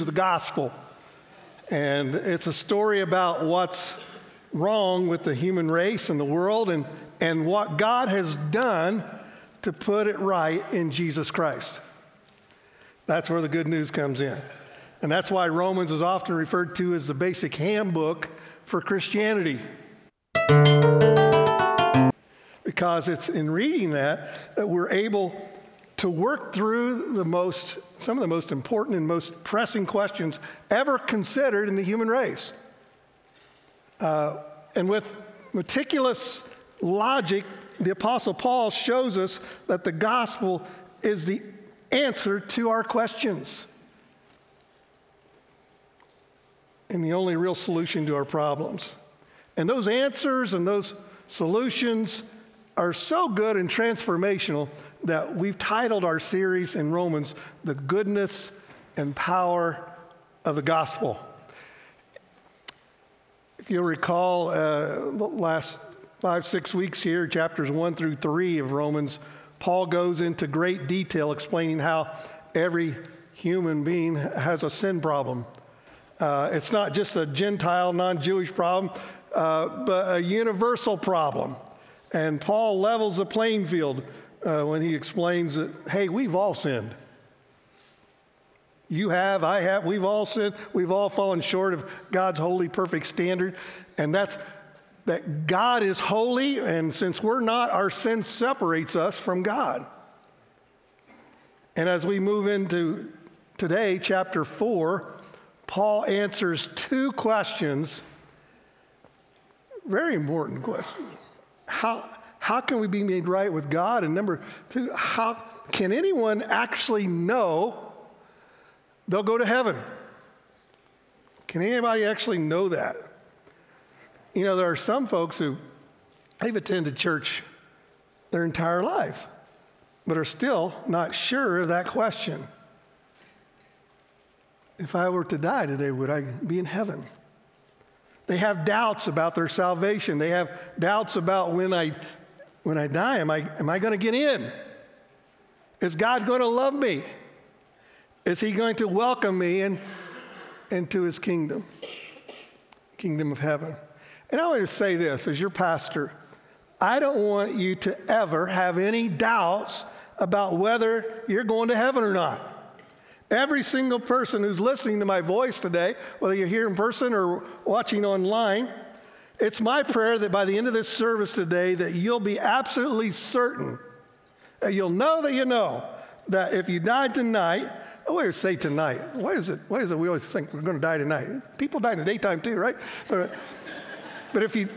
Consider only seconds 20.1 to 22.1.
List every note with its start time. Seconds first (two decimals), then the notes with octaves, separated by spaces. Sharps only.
20.35 E5
20.49 D3
20.65 C6
20.82 A#4
21.01 A3
21.16 G4
21.32 E4
21.46 A4
21.59 F#4
21.78 F4
21.94 C3